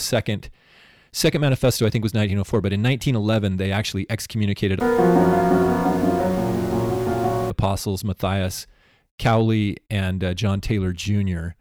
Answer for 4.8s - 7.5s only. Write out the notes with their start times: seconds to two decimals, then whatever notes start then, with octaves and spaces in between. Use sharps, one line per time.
4.81 B3 A#4
4.98 F3 F#4
5.15 F#2 F#4
5.33 F3 F4
5.50 F#2 F#4
5.68 B3 F#4
5.85 F#2 F#4
6.03 F#2 F4
6.20 F#3 F#4
6.37 A#2
6.54 A#2
6.72 A#2
6.90 A#2 F#4
7.07 A#2 F4
7.24 A#2 F#4